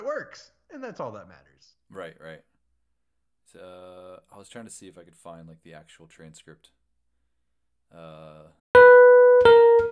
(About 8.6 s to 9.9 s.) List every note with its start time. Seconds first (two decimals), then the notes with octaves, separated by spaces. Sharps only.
8.75 B4
9.45 A#4